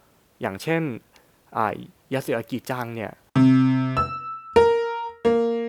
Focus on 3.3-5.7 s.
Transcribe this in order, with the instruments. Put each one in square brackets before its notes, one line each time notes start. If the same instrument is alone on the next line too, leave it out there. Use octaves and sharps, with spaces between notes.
[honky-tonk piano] C3
E6
A#4
A#3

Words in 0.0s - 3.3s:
อย่างเช่นยาสึอากิจังเนี่ย